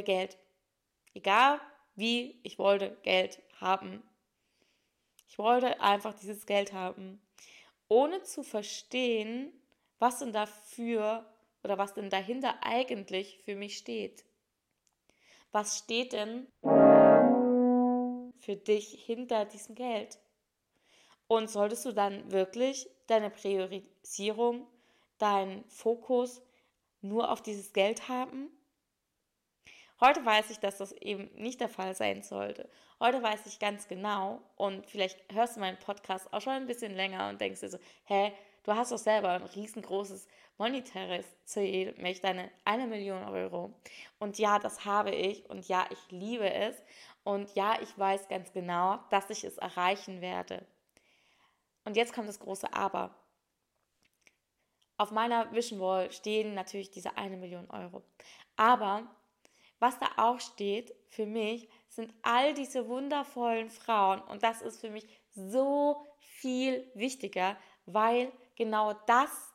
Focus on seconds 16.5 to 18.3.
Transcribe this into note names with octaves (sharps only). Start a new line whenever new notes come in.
D#3 G3 A3 A#3 C#4
B3